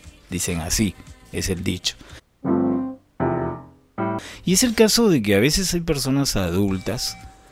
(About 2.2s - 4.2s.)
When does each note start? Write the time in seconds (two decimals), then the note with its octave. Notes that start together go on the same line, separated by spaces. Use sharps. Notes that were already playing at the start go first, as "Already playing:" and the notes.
2.44 G1 G2 F3 A3 C4
3.20 F1 E2 C3 F3
3.98 A2 G3